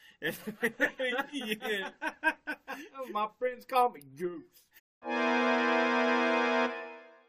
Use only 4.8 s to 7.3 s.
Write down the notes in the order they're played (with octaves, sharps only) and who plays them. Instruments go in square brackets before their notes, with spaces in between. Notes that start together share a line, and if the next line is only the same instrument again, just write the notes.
[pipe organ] B3 E4 A#4 C5 D5 G#5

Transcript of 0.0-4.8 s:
Yeah. my friends call me Juice.